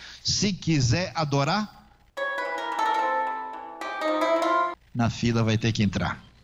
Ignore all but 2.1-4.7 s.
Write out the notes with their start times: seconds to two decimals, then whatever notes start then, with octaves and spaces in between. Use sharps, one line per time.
2.17 G3 C#5
2.38 B4
2.45 E3
2.58 A#4
2.72 E3
2.79 A4
2.86 A#4
2.94 C4 A4
3.27 G3
3.53 E3
3.81 G#3 G4
4.01 D#4
4.08 F3
4.21 E4
4.36 F3
4.42 F4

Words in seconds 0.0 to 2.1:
Se quiser adorar,